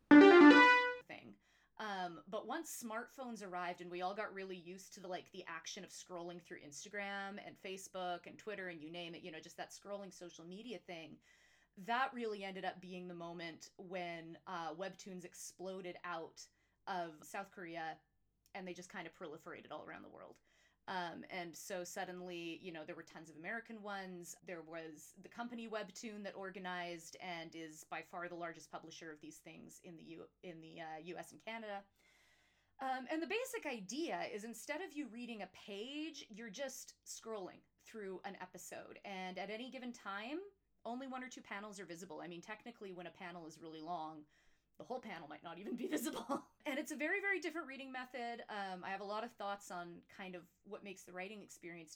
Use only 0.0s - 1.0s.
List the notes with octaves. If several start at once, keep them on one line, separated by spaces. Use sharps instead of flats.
D4
G4
F4
D4
B4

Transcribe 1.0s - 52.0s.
thing. Um, but once smartphones arrived and we all got really used to the like the action of scrolling through Instagram and Facebook and Twitter and you name it, you know, just that scrolling social media thing, that really ended up being the moment when uh, webtoons exploded out of South Korea and they just kind of proliferated all around the world. Um, and so suddenly, you know, there were tons of American ones. There was the company Webtoon that organized and is by far the largest publisher of these things in the U- in the uh, U.S. and Canada. Um, and the basic idea is instead of you reading a page, you're just scrolling through an episode, and at any given time, only one or two panels are visible. I mean, technically, when a panel is really long, the whole panel might not even be visible. and it's a very, very different reading method. Um, I have a lot of thoughts on kind of what makes the writing experience